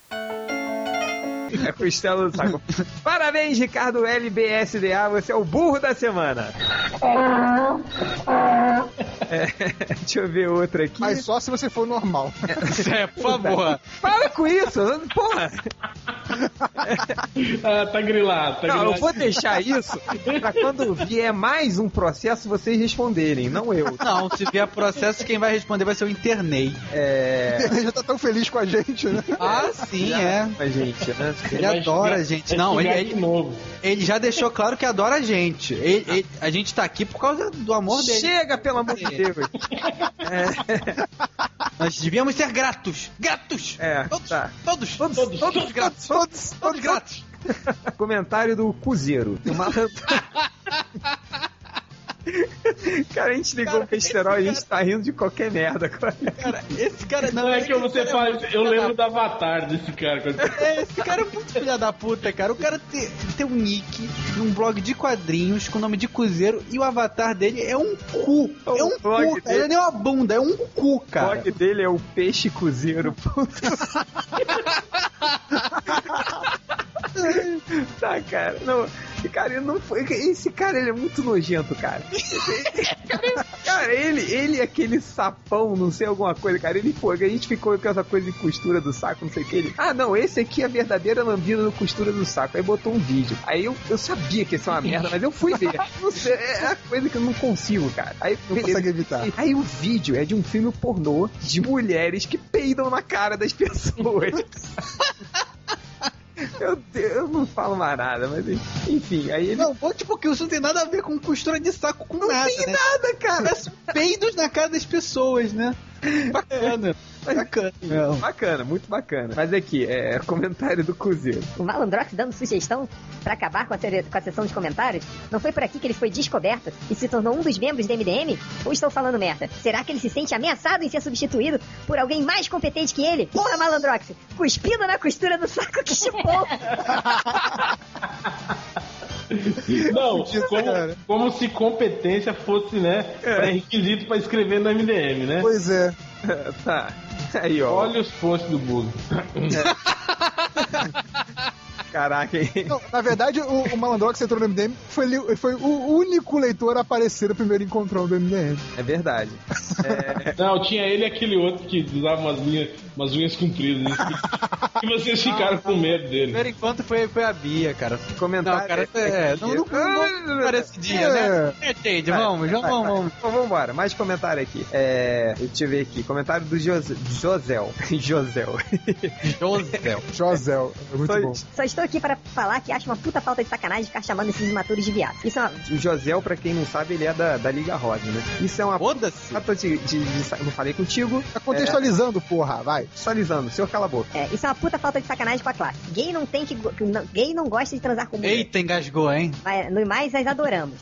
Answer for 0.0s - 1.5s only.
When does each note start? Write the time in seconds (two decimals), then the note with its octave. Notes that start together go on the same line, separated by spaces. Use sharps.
0.11 A3 F#5
0.30 A4
0.49 C#4 F5
0.67 A3
0.86 A3 F#5
0.94 F5
1.01 D#5
1.05 A4 F5
1.23 C#4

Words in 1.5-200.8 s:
É costela do saco. Parabéns, Ricardo LBSDA. Você é o burro da semana. É, deixa eu ver outra aqui. Mas só se você for normal. É, por favor. Para com isso! Porra! Ah, tá grilado, tá Não, grilado. eu vou deixar isso pra quando vier mais um processo vocês responderem, não eu. Não, se vier processo, quem vai responder vai ser o Internei. É. Ele já tá tão feliz com a gente, né? Ah, sim, é. A gente, né? Ele adora a gente. Não, ele, ele, de novo. ele já deixou claro que adora a gente. Ele- ele- a gente tá aqui por causa do amor dele. Chega, pelo amor de Deus. É, Nós devíamos ser gratos. Gratos! é Todos, tá. todos, Todos, todos, todos, gratos. todos, Todos gratos. Comentário do Cuzeiro. O malandro... Cara, a gente ligou o Pesterol e a gente tá rindo de qualquer merda agora. Cara, esse cara Não é que você faz. Eu lembro do avatar desse cara. quando- É, esse cara é muito filha da puta, cara. O cara tem, tem um nick num blog de quadrinhos com o nome de Cruzeiro e o avatar dele é um cu. É um blog cu, cara. dele- Ele nem uma bunda, é um cu, O cara. blog dele é o peixe cozeiro. tá, cara. Não, cara, ele não foi. Esse cara ele é muito nojento, cara. cara, ele, ele é aquele sapão, não sei alguma coisa, cara. Ele foi. A gente ficou com essa coisa de costura do saco, não sei o que. Ele, ah, não, esse aqui é a verdadeira lambida do costura do saco. Aí botou um vídeo. Aí eu, eu sabia que ia ser uma merda, mas eu fui ver. Não sei, é a coisa que eu não consigo, cara. Aí, Não consegue evitar. Aí o vídeo é de um filme pornô de mulheres que peidam na cara das pessoas. Eu, eu não falo mais nada, mas enfim, aí ele. Não, pô, tipo, que isso não tem nada a ver com costura de saco com Não nada. tem né? nada, cara. Parece peidos na cara das pessoas, né? Bacana. Bacana. Bacana, muito bacana. Mas aqui, é comentário do Cruzeiro. O Malandrox dando sugestão pra acabar com a, com a sessão de comentários? Não foi por aqui que ele foi descoberto e se tornou um dos membros do MDM? Ou estou falando merda? Será que ele se sente ameaçado em ser substituído por alguém mais competente que ele? Porra, Malandrox! Cuspindo na costura do saco que chupou! Não, como, como se competência fosse, né, pré-requisito pra escrever no MDM, né? Pois é. tá. Aí, ó. Olha os posts do Bug. Caraca, hein? Não, na verdade, o, o Malandrox entrou no MDM foi, foi o único leitor a aparecer no primeiro encontrão do MDM. É verdade. Não, tinha ele e aquele outro que usava umas, linhas, umas unhas compridas. E vocês ficaram com medo dele. Primeiro encontro foi, foi a Bia, cara. Comentário. Não, cara, é, não, não, não, não parece dia, né? É, Tade, vamos, já Vai, vamos, vai. vamos. Então vamos embora, mais comentário aqui. É, deixa eu ver aqui, comentário do Jos, Josel. Josel. Josel. Josel, é muito Foi- bom. Só estou aqui para falar que acho uma puta falta de sacanagem ficar chamando esses imaturos de viado. Isso é uma... O Josel, pra quem não sabe, ele é da, da Liga Rosa, né? Isso é uma Foda-se. falta de, de, de Não falei contigo. Tá contextualizando, porra, vai. Contextualizando, senhor cala a boca. É, isso é uma puta falta de sacanagem com a classe. Gay não tem que. go- gay não gosta de transar com mulher. Eita, engasgou, hein? Mas, no mais, nós adoramos.